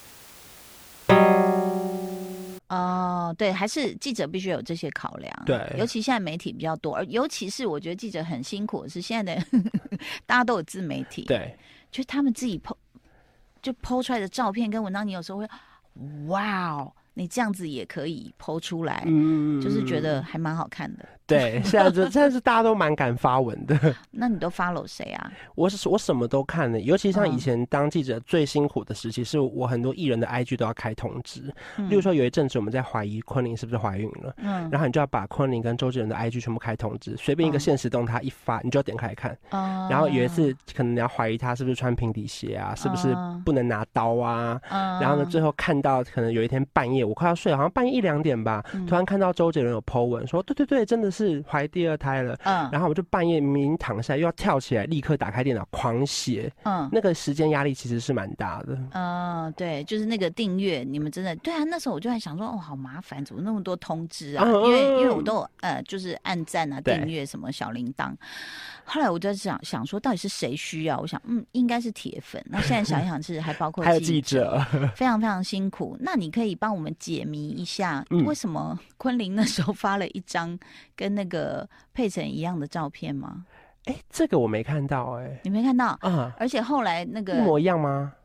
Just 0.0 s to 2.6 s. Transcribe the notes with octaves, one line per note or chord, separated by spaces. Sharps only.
F#3 G3 D#5